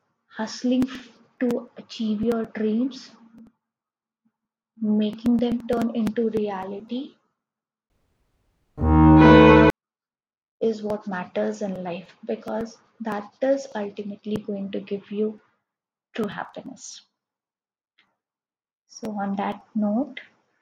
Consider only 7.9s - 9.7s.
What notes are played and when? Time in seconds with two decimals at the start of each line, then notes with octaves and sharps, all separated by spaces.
8.81 D#2
9.18 A3 B4